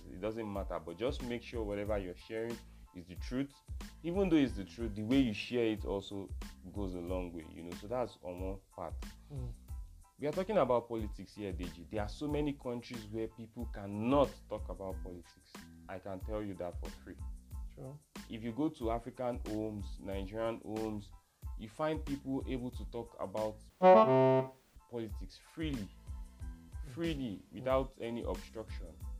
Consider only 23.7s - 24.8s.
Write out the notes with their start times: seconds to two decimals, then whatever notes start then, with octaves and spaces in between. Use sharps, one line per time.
23.83 F#3
23.94 A3
24.05 C3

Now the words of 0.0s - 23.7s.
It doesn't matter. But just make sure whatever you're sharing is the truth. Even though it's the truth, the way you share it also goes a long way. You know. So that's on one part. Mm. We are talking about politics here, Deji. There are so many countries where people cannot talk about politics. I can tell you that for free. True. If you go to African homes, Nigerian homes, you find people able to talk about